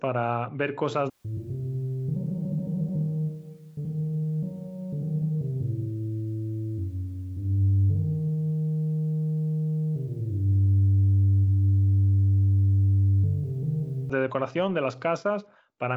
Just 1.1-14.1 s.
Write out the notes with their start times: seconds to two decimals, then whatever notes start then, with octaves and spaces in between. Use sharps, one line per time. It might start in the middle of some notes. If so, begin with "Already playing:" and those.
1.24 A2
1.37 A#2
1.50 C3
2.08 D#3
2.16 F#3
2.23 D#3
2.31 F#3
2.38 D#3
2.45 F#3
2.52 D#3
2.59 F#3
2.67 D#3
2.74 F#3
2.81 D#3
2.88 F#3
2.95 D#3
3.77 D3
3.85 D#3
4.42 F#3
4.92 D3
5.02 D#3
5.21 D#3
5.41 C3
5.60 A2
6.78 F#2
7.36 G2
7.90 D3
7.95 D#3
9.95 C3
10.07 A#2
10.19 A2
10.30 G2
11.47 G2
13.24 D3
13.43 C3
13.63 D#3
13.82 C3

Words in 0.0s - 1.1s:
para ver cosas